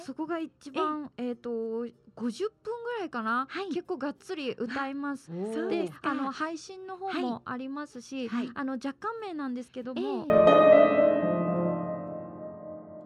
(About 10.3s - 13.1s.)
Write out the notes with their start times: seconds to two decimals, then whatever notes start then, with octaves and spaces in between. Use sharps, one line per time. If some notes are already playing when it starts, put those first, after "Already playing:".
Already playing: F3 A3 D5 D#5
10.47 D4 D#5
10.72 D4 E5
10.97 D4
11.22 F3
11.48 F3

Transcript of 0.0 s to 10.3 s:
そこが一番えっと50分ぐらいかな、はい。結構がっつり歌います。であの配信の方もありますし、はい。あの若干名なんですけども、ええ。